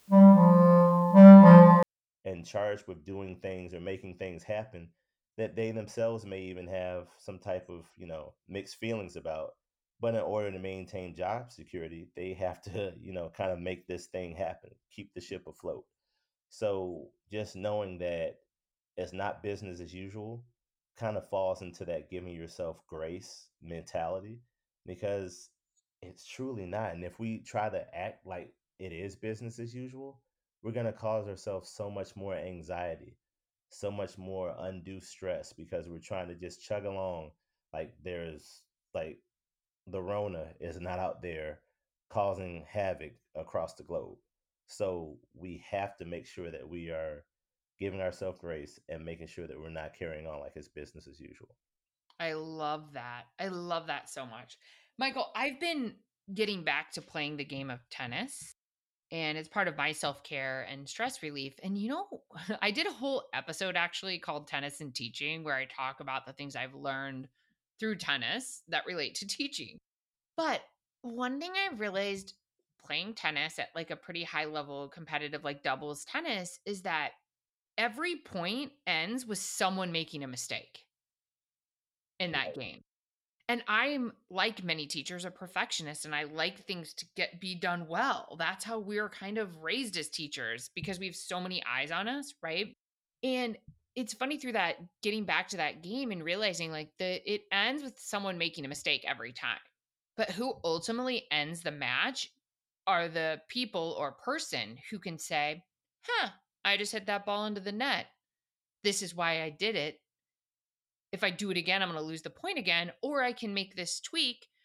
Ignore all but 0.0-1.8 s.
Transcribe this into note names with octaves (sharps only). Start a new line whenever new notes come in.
G3
F3
G3
F3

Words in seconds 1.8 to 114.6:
and charged with doing things or making things happen that they themselves may even have some type of, you know, mixed feelings about. But in order to maintain job security, they have to, you know, kind of make this thing happen, keep the ship afloat. So just knowing that it's not business as usual kind of falls into that giving yourself grace mentality because it's truly not. And if we try to act like it is business as usual, we're going to cause ourselves so much more anxiety, so much more undue stress because we're trying to just chug along like there's like the Rona is not out there causing havoc across the globe. So we have to make sure that we are giving ourselves grace and making sure that we're not carrying on like it's business as usual. I love that. I love that so much. Michael, I've been getting back to playing the game of tennis and it's part of my self-care and stress relief. And you know, I did a whole episode actually called Tennis and Teaching where I talk about the things I've learned through tennis that relate to teaching. But one thing I realized playing tennis at like a pretty high level competitive like doubles tennis is that every point ends with someone making a mistake in that game. And I'm like many teachers a perfectionist and I like things to get be done well. That's how we're kind of raised as teachers because we have so many eyes on us, right? And it's funny through that getting back to that game and realizing like the it ends with someone making a mistake every time. But who ultimately ends the match are the people or person who can say, "Huh, I just hit that ball into the net. This is why I did it if I do it again, I'm going to lose the point again, or I can make this tweak